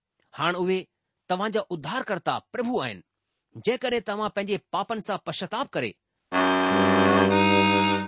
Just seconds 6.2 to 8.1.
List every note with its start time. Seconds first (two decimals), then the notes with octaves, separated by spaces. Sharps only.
6.33 F#2
6.71 G2
7.31 D#4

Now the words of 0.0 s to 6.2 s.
हाणे उहे तव्हां जा करता प्रभु आहिनि जेकॾहिं तव्हां पंहिंजे पापनि सां पश्चाताप करे